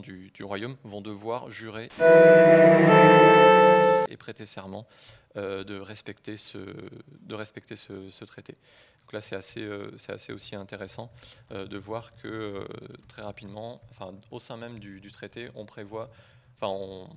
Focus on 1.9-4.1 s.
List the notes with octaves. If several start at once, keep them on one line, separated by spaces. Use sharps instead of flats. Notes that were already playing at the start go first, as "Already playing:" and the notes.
D#3 E3 F#3 B4 E5
A4 C5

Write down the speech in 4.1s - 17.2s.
et prêter serment euh, de respecter ce, de respecter ce, traité. Donc là, c'est assez, euh, c'est assez aussi intéressant euh, de voir que très rapidement, enfin, au sein même du, traité, on prévoit, enfin,